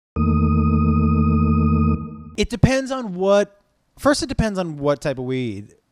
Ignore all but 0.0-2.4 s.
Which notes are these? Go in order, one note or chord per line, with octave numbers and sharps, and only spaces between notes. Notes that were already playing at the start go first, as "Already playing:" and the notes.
E2 D#3 A3 A#3 D#6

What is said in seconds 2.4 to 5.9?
It depends on what. First, it depends on what type of weed,